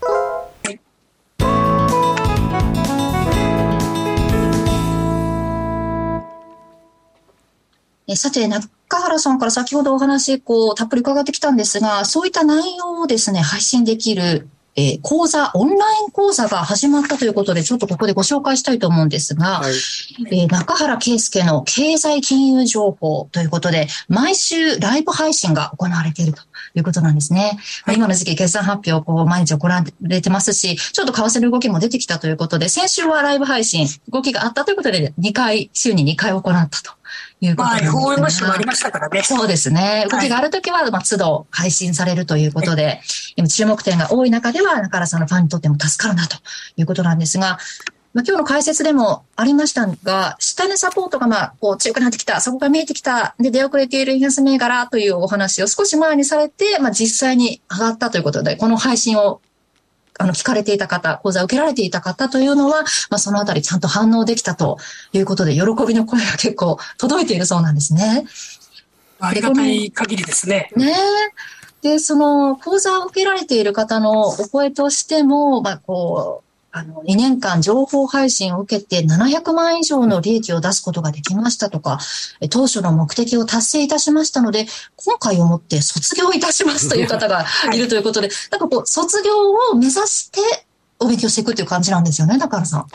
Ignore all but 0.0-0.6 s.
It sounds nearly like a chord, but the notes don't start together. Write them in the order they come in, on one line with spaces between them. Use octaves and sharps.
B4 E5 G#4 C5 F5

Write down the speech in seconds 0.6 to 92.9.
はいえさて、中原さんから先ほどお話、こう、たっぷり伺ってきたんですが、そういった内容をですね、配信できる、えー、講座、オンライン講座が始まったということで、ちょっとここでご紹介したいと思うんですが、はい、えー、中原圭介の経済金融情報ということで、毎週ライブ配信が行われているということなんですね。はい、今の時期、決算発表、こう、毎日行われてますし、ちょっと為替の動きも出てきたということで、先週はライブ配信、動きがあったということで、2回、週に2回行ったと。いうことなんですまあ、ありましたからね。そうですね。動きがあるときは、まあ、都度配信されるということで、はい、今注目点が多い中では、中原さんのファンにとっても助かるなということなんですが、まあ、今日の解説でもありましたが、下値サポートがまあ、こう強くなってきた、そこが見えてきた、で、出遅れている円安銘柄というお話を少し前にされて、まあ、実際に上がったということで、この配信をあの、聞かれていた方、講座を受けられていた方というのは、まあ、そのあたりちゃんと反応できたということで、喜びの声が結構届いているそうなんですね。ありがたい限りですね。ね で、その講座を受けられている方のお声としても、まあ、こう、あの、2年間情報配信を受けて700万以上の利益を出すことができましたとか、当初の目的を達成いたしましたので、今回をもって卒業いたしますという方がいるということで、なんかこう、卒業を目指してお勉強していくという感じなんですよね、高原さん。